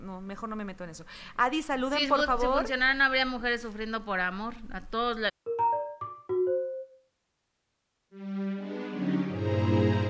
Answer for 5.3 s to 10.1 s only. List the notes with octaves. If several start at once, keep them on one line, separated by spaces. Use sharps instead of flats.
A#4
A#5
D5
D6
F#4
C5
G3
G#3 B3 D4
D3 F#3 C#4 D#4 G4
G2 A#2 E4 G#4 C5 A#5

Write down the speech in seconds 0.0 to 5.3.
No, mejor no me meto en eso. Adi, saluden, por fu- si favor. funcionara no habría mujeres sufriendo por amor. A todos,